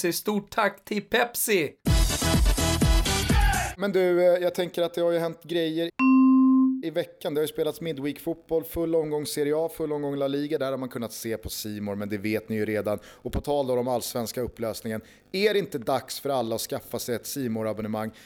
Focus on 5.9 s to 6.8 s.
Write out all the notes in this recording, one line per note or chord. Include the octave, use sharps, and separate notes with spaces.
C4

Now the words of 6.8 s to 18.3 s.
i veckan. Det har ju spelats Midweek-fotboll, full omgång Serie A, full omgång La Liga. Där har man kunnat se på Simor, men det vet ni ju redan. Och på tal då om allsvenska upplösningen, är det inte dags för alla att skaffa sig ett simor abonnemang